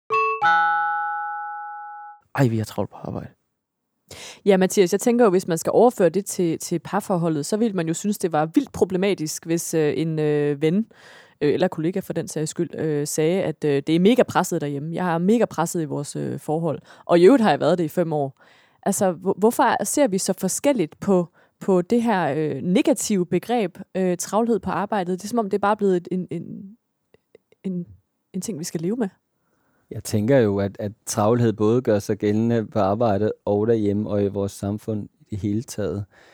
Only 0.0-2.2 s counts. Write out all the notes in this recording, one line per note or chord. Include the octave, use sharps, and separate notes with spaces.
A4 C#6 E7
G#5 E6 F#6